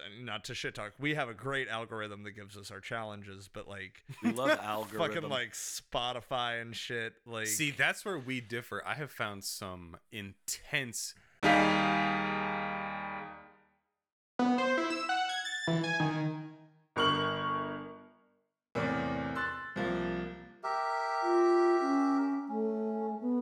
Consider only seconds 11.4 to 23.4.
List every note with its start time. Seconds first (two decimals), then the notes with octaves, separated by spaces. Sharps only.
11.43 D#2 G3 D#4 G#4 F5 B6
14.39 B3
14.58 C5
14.77 E4
14.90 E6
15.09 F#5
15.29 G#6
15.45 A6
15.67 E3
15.84 G#5
16.00 D#3
16.96 G1 A#4 C#6 F6 F#7
18.75 E2 A2 C3 A#4 D5
19.35 C6 E6 F#6 A6
19.76 C2 F3 A#3
20.64 G4 A#4 E5
21.23 F4
21.81 C#4
22.48 A3 C#4
23.21 B3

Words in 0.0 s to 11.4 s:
And not to shit talk, we have a great algorithm that gives us our challenges, but like We love algorithm. fucking like Spotify and shit. Like, See, that's where we differ. I have found some intense